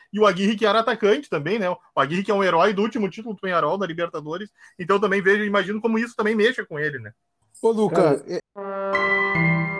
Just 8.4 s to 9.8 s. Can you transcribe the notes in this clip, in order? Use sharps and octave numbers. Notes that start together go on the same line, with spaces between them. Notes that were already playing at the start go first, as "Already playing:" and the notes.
G3
C6 B6
E3 C7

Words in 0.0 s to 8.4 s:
E o Aguirre que era atacante também, né? O Aguirre que é um herói do último título do Penharol da Libertadores. Então também vejo, imagino como isso também mexa com ele, né? Ô, Luca,